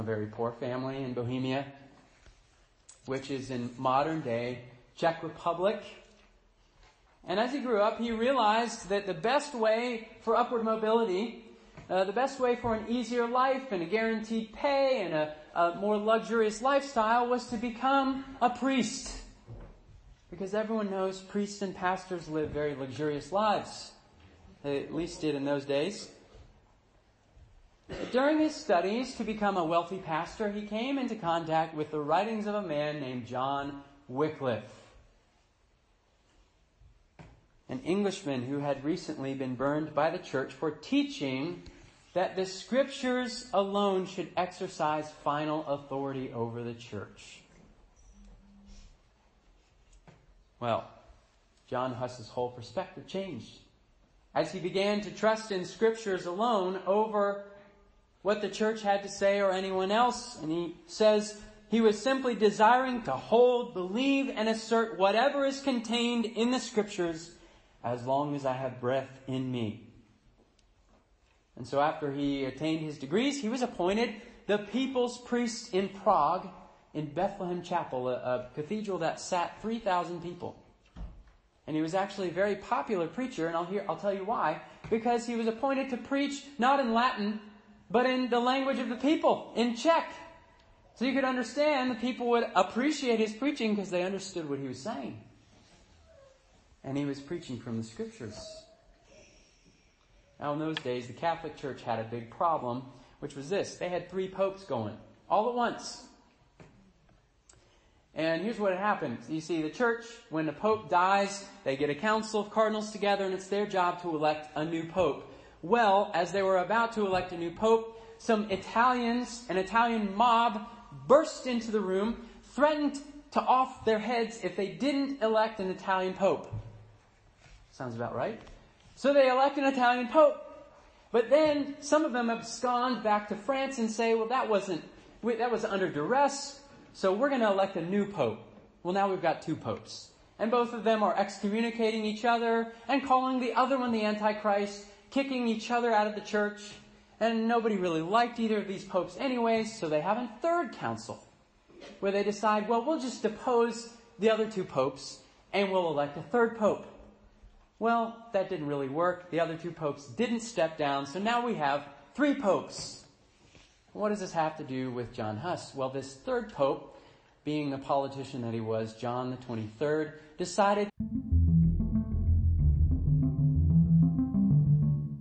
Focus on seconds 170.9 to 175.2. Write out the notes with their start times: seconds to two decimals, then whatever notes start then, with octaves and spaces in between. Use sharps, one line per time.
171.00 A3
171.15 C4
171.31 E2
171.48 E3
171.63 E1
171.80 A3
171.95 A3
172.11 E1
172.27 E1
172.43 E1
172.59 D2
172.75 E1
172.91 C4
173.07 D3
173.22 C4
173.38 D3
173.55 E2
173.70 E3
173.86 E3
174.02 C4
174.18 C4
174.34 G3
174.50 D3
174.66 D3
174.82 A3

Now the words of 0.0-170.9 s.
a very poor family in Bohemia, which is in modern day Czech Republic, and as he grew up, he realized that the best way for upward mobility, uh, the best way for an easier life and a guaranteed pay and a, a more luxurious lifestyle was to become a priest. Because everyone knows priests and pastors live very luxurious lives. They at least did in those days. During his studies to become a wealthy pastor, he came into contact with the writings of a man named John Wycliffe an Englishman who had recently been burned by the church for teaching that the scriptures alone should exercise final authority over the church. Well, John Huss's whole perspective changed as he began to trust in scriptures alone over what the church had to say or anyone else. And he says he was simply desiring to hold, believe, and assert whatever is contained in the scriptures as long as I have breath in me. And so after he attained his degrees, he was appointed the people's priest in Prague in Bethlehem Chapel, a, a cathedral that sat 3,000 people. And he was actually a very popular preacher, and I'll hear, I'll tell you why. Because he was appointed to preach not in Latin, but in the language of the people, in Czech. So you could understand the people would appreciate his preaching because they understood what he was saying and he was preaching from the scriptures. Now in those days, the Catholic Church had a big problem, which was this. They had three popes going, all at once. And here's what happened. You see, the church, when the pope dies, they get a council of cardinals together and it's their job to elect a new pope. Well, as they were about to elect a new pope, some Italians, an Italian mob, burst into the room, threatened to off their heads if they didn't elect an Italian pope. Sounds about right. So they elect an Italian pope. But then some of them abscond back to France and say, well, that wasn't, that was under duress, so we're going to elect a new pope. Well, now we've got two popes. And both of them are excommunicating each other and calling the other one the Antichrist, kicking each other out of the church. And nobody really liked either of these popes anyways, so they have a third council where they decide, well, we'll just depose the other two popes and we'll elect a third pope. Well, that didn't really work. The other two popes didn't step down, so now we have three popes. What does this have to do with John Huss? Well, this third pope, being the politician that he was, John the 23rd, decided